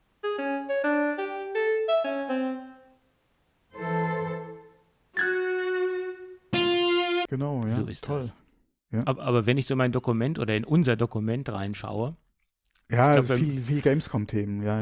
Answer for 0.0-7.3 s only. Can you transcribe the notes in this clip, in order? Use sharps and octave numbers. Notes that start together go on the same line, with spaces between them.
G#4
C#4
C#5
D4
G4
A4
E5
C#4
C4
E3 A4 C5
F#4 F#6 G#6 A6
F4